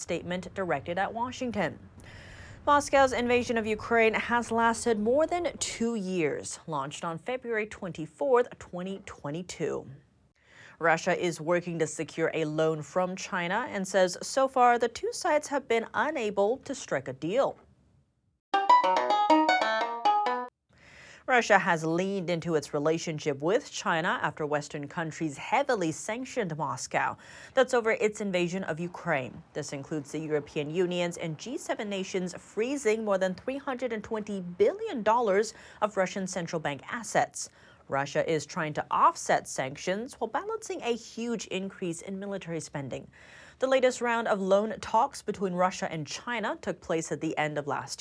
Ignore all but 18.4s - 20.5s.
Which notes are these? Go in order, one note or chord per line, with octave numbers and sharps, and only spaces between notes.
G4
B5
F#3
B2
G#4
D#4
F#5
A3
A#3
G#4
B3